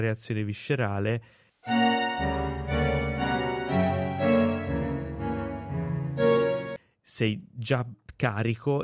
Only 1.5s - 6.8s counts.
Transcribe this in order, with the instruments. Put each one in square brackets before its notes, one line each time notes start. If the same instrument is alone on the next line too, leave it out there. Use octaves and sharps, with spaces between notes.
[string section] A#2 A#3 C#4 F#5 A#5
D2 C#3 G3
D2 C#3 G3 A#3 C#4 D5 F#5
B2 G3 C#4 F#5 A#5
F#2 C#3 F#3 C#4 E5 G5
F#2 D3 A#3 C#5 E5
D2 C#3 E3 A#3
G2 E3 A#3 C#4
E2 C#3 E3
A#2 F#3 C#4 A#4 C#5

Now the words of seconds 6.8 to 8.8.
Sei già carico